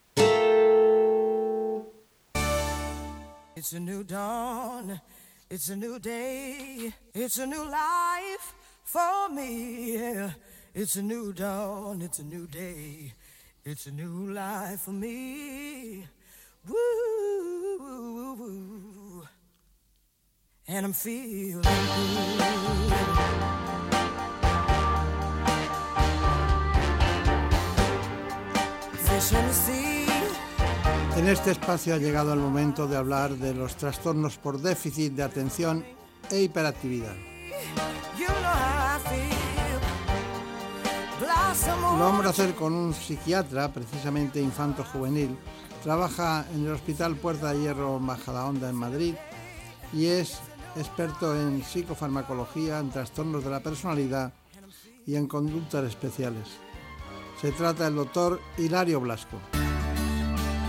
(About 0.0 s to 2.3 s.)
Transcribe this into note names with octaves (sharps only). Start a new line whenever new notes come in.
A3 F4 G4 A4 A#4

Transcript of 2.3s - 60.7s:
It's a new dawn, it's a new day, it's a new life for me. It's a new dawn, it's a new day, it's a new life for me. Woo, and I'm feeling good. Fish in the sea. En este espacio ha llegado el momento de hablar de los trastornos por déficit de atención e hiperactividad. Lo vamos a hacer con un psiquiatra, precisamente infanto-juvenil. Trabaja en el Hospital Puerta de Hierro Majadahonda en Madrid y es experto en psicofarmacología, en trastornos de la personalidad y en conductas especiales. Se trata del doctor Hilario Blasco.